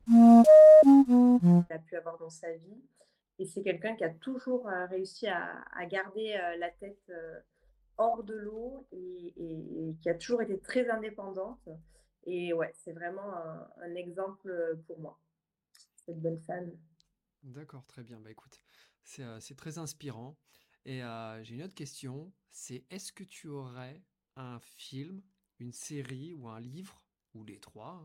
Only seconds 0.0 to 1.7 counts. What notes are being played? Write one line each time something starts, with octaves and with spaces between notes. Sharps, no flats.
A#3
D#5
C#4
B3
F3